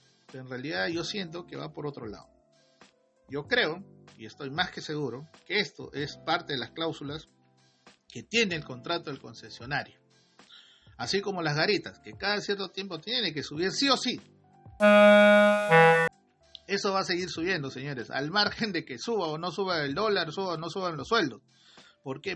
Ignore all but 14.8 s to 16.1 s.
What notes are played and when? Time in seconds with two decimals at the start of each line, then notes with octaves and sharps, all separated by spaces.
14.82 G#3
15.71 E3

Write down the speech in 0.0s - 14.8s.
pero en realidad yo siento que va por otro lado. Yo creo, y estoy más que seguro, que esto es parte de las cláusulas que tiene el contrato del concesionario. Así como las garitas, que cada cierto tiempo tiene que subir sí o sí.